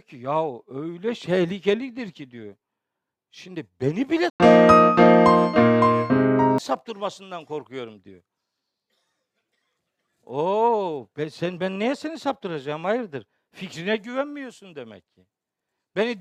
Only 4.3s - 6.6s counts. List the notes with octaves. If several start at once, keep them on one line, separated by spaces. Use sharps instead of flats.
F3 A#3 D#4
D#6
F3 A#3 D#4
C6
A#2 A#3 D#4
C6
C3 G#3 D#4
A#5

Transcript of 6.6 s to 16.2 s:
saptırmasından korkuyorum diyor. Oo, ben, sen ben niye seni saptıracağım? Hayırdır? Fikrine güvenmiyorsun demek ki. Beni